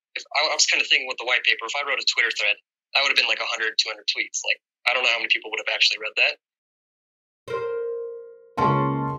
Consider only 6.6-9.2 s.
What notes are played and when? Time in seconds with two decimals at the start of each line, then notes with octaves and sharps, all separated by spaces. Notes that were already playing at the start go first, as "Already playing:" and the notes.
7.48 A#4 C5
8.57 C#2 A#3 C#4 B4 A5 C6